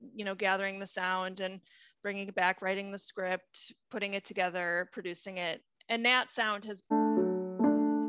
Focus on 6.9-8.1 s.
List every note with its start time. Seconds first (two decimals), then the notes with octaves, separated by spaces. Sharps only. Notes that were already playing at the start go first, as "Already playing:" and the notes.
Already playing: A3 D4
7.17 F#3
7.59 A3 D4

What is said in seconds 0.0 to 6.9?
you know gathering the sound and bringing it back writing the script putting it together producing it and that sound has